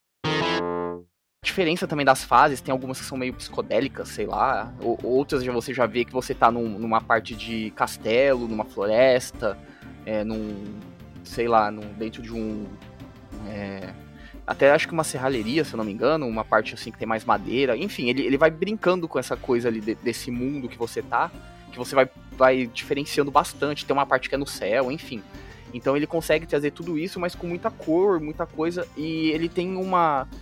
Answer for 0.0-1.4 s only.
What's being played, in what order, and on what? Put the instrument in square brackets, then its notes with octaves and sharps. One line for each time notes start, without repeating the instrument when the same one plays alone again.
[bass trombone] F2 [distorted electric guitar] D#3
[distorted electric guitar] E3